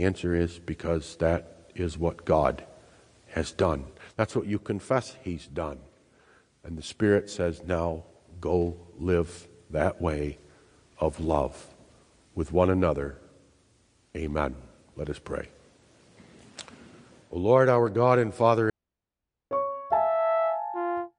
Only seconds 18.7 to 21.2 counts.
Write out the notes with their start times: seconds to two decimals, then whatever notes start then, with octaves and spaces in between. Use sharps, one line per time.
19.51 C#5 C#6
19.92 E5 F5 G#5 A5
20.75 F4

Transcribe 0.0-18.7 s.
answer is because that is what God has done. That's what you confess He's done. And the Spirit says, now go live that way of love with one another. Amen. Let us pray. O Lord, our God and Father